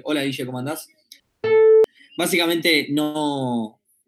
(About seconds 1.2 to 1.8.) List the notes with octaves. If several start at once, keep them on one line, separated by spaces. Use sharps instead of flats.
A4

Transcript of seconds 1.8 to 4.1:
Básicamente no,